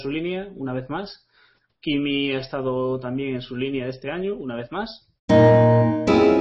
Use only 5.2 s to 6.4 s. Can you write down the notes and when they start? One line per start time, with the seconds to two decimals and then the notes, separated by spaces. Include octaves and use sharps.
5.29 A#2 D#4
6.07 C4 C#4 E4 F4 G#4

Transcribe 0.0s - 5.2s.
su línea una vez más. Kimi ha estado también en su línea de este año una vez más.